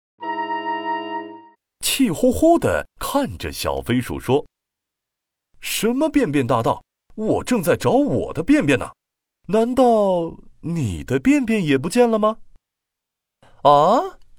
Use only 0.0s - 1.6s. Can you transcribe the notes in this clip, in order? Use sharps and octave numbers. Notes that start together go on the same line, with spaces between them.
G#2 E4 A#5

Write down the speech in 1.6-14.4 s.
气呼呼的看着小飞鼠说：“什么便便大盗？我正在找我的便便呢，难道你的便便也不见了吗？”啊，